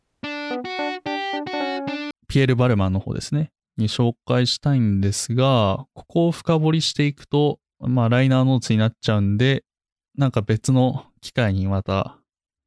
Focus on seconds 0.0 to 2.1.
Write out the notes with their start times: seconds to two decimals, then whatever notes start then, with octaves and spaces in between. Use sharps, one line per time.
0.24 D4
0.51 B3
0.65 F#4
0.79 D4
1.06 D4 G4
1.33 D4
1.47 F#4
1.53 D4
1.60 C#4
1.88 D4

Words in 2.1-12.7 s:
ピエール・バルマンの方ですね、に紹介したいんですが、ここを深掘りしていくと、まあ、ライナーノーツになっちゃうんで、なんか別の機会にまた